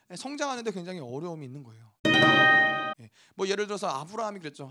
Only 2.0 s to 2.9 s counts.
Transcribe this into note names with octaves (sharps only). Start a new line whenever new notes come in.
D#5
G5
D#5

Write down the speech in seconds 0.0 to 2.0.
성장하는데 굉장히 어려움이 있는 거예요.